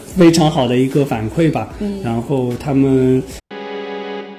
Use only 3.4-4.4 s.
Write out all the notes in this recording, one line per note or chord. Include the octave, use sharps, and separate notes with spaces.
G3 G#3 C#4 F#4 G#4 B4